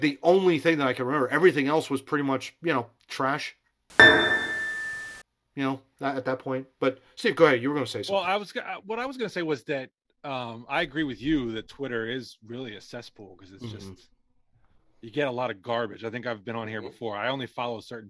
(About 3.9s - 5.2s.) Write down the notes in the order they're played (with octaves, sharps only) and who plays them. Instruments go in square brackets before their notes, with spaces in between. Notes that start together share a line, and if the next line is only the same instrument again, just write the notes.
[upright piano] A6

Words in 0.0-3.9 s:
the only thing that I can remember. Everything else was pretty much, you know, trash.